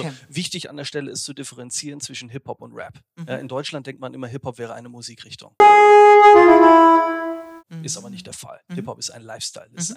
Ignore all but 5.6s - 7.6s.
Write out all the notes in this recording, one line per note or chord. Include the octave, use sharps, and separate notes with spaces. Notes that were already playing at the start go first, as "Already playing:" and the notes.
Already playing: G#4
G#4
F4
E4
E4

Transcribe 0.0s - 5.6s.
Also wichtig an der Stelle ist zu differenzieren zwischen Hip-Hop und Rap. Mhm. Äh, in Deutschland denkt man immer, Hip-Hop wäre eine Musikrichtung.